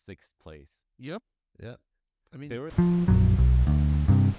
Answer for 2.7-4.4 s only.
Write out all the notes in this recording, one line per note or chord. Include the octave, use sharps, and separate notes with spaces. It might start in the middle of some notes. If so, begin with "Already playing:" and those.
F3
A#1 F#2 F#3
B1
D2
G2 C3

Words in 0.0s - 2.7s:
sixth place. Yep. Yeah. I mean, They were,